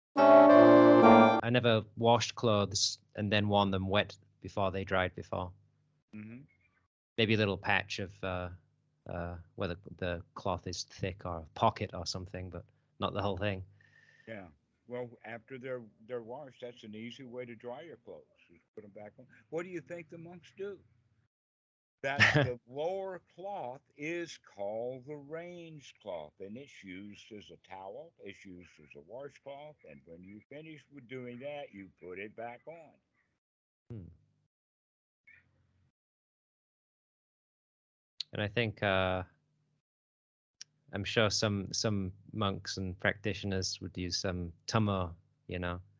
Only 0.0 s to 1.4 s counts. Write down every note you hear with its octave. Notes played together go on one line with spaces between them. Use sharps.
C3 A3 C#4 D4 C#5 E5 C#6
A#2 C5 D5
A2 A#3 G5 A5 D6